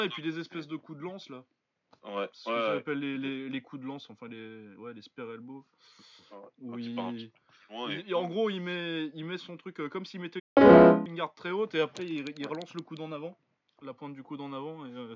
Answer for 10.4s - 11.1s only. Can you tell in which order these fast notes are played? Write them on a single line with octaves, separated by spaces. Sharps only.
C#4 G#3 B3 F3 E4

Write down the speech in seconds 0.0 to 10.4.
et puis les espèces de coups de lance là, Ouais, ce que ouais, ouais. j'appelle les, les, les coups de lance, enfin les ouais les spear elbow Ouais. où Ouais, il- petit et- en gros, il met, il met son truc euh, comme s'il mettait